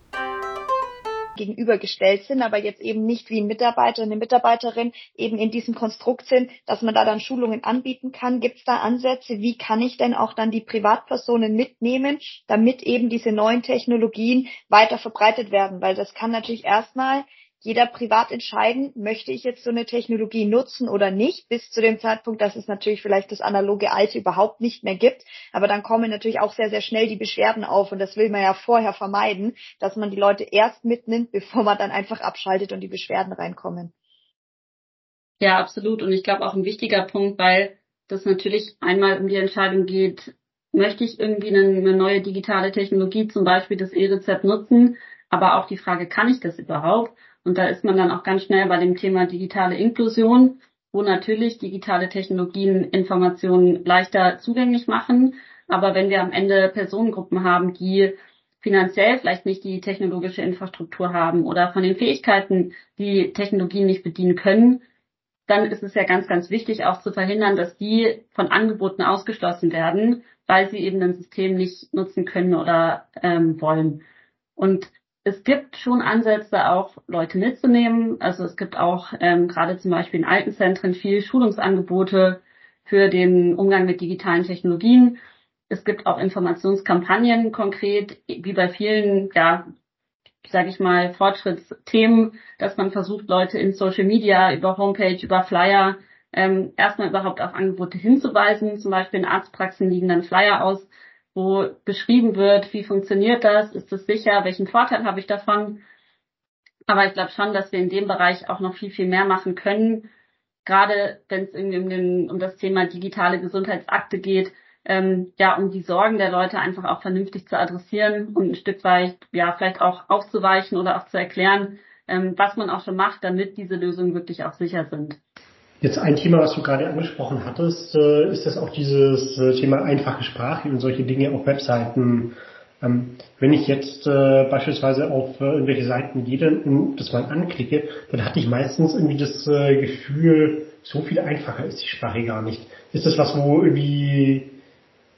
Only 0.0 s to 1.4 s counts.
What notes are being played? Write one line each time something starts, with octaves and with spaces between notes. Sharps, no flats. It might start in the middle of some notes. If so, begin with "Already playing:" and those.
C4 G4 D5
E5
D5
C5
B4
A4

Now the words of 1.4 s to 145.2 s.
gegenübergestellt sind, aber jetzt eben nicht wie ein Mitarbeiter, eine Mitarbeiterin eben in diesem Konstrukt sind, dass man da dann Schulungen anbieten kann. Gibt es da Ansätze? Wie kann ich denn auch dann die Privatpersonen mitnehmen, damit eben diese neuen Technologien weiter verbreitet werden? Weil das kann natürlich erstmal jeder privat entscheiden, möchte ich jetzt so eine Technologie nutzen oder nicht, bis zu dem Zeitpunkt, dass es natürlich vielleicht das analoge Alte überhaupt nicht mehr gibt. Aber dann kommen natürlich auch sehr, sehr schnell die Beschwerden auf und das will man ja vorher vermeiden, dass man die Leute erst mitnimmt, bevor man dann einfach abschaltet und die Beschwerden reinkommen. Ja, absolut. Und ich glaube auch ein wichtiger Punkt, weil das natürlich einmal um die Entscheidung geht, möchte ich irgendwie eine, neue digitale Technologie, zum Beispiel das E-Rezept nutzen, aber auch die Frage, kann ich das überhaupt? Und da ist man dann auch ganz schnell bei dem Thema digitale Inklusion, wo natürlich digitale Technologien Informationen leichter zugänglich machen. Aber wenn wir am Ende Personengruppen haben, die finanziell vielleicht nicht die technologische Infrastruktur haben oder von den Fähigkeiten die Technologien nicht bedienen können, dann ist es ja ganz, ganz wichtig auch zu verhindern, dass die von Angeboten ausgeschlossen werden, weil sie eben ein System nicht nutzen können oder ähm, wollen. Und es gibt schon Ansätze, auch Leute mitzunehmen. Also es gibt auch ähm, gerade zum Beispiel in Altenzentren viel Schulungsangebote für den Umgang mit digitalen Technologien. Es gibt auch Informationskampagnen konkret, wie bei vielen, ja, sage ich mal, Fortschrittsthemen, dass man versucht, Leute in Social Media, über Homepage, über Flyer ähm, erstmal überhaupt auf Angebote hinzuweisen. Zum Beispiel in Arztpraxen liegen dann Flyer aus, wo beschrieben wird, wie funktioniert das, ist es sicher, welchen Vorteil habe ich davon. Aber ich glaube schon, dass wir in dem Bereich auch noch viel, viel mehr machen können. Gerade wenn es irgendwie um, den, um das Thema digitale Gesundheitsakte geht, ähm, ja, um die Sorgen der Leute einfach auch vernünftig zu adressieren und ein Stück weit, ja, vielleicht auch aufzuweichen oder auch zu erklären, ähm, was man auch schon macht, damit diese Lösungen wirklich auch sicher sind. Jetzt ein Thema, was du gerade angesprochen hattest, äh, ist das auch dieses äh, Thema einfache Sprache und solche Dinge auf Webseiten. Ähm, wenn ich jetzt äh, beispielsweise auf irgendwelche Seiten gehe und das mal anklicke, dann hatte ich meistens irgendwie das Gefühl, so viel einfacher ist die Sprache gar nicht. Ist das was, wo irgendwie